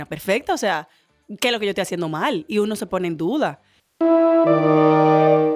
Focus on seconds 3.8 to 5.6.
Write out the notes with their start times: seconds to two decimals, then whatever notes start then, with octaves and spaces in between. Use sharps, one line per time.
4.01 E4
4.47 D#3 D5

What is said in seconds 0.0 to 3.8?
perfecta. O sea, ¿qué es lo que yo estoy haciendo mal? Y uno se pone en duda.